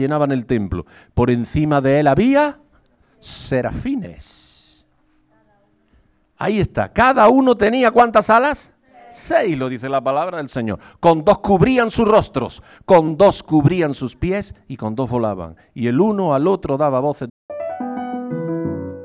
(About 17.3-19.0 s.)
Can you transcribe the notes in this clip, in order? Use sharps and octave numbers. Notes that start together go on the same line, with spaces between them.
D5
E5
F#5
B3 G5
B3 F#5
B3
E3 B4
E4
F#2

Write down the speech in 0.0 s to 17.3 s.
llenaban el templo. Por encima de él había serafines. Ahí está. Cada uno tenía cuántas alas? Seis, lo dice la palabra del Señor. Con dos cubrían sus rostros, con dos cubrían sus pies y con dos volaban. Y el uno al otro daba voces